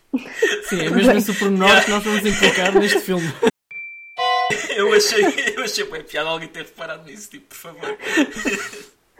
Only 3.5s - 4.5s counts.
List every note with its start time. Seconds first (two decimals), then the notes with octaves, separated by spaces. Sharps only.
3.71 D7
4.18 B4 F5 F#5 C6 B6